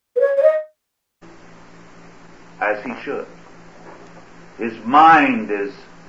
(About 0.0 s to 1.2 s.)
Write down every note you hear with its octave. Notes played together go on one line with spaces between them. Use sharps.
B4
C#5
C#5
D#5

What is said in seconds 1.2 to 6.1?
as he should. His mind is